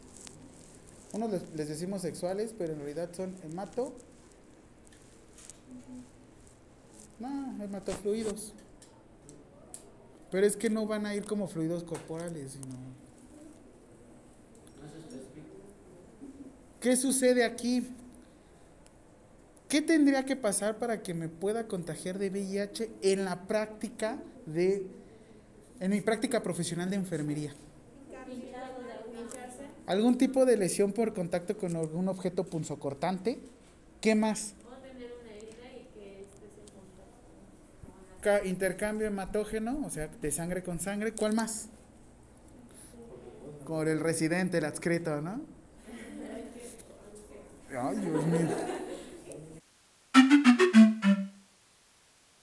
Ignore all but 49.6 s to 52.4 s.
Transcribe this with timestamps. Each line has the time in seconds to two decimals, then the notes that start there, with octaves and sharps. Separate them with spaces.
50.15 C4
50.30 D4
50.44 B3
50.59 F#4
50.73 A3
51.03 G3